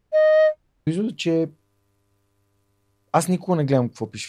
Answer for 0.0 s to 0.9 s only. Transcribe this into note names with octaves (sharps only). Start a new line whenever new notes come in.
D#5